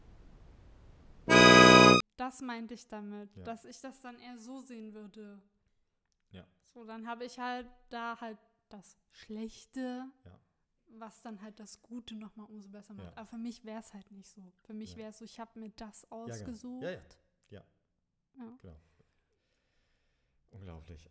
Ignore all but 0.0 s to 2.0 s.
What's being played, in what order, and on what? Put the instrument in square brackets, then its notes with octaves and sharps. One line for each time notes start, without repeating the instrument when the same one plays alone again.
[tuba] B1 [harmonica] G#3 E4 [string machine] D#6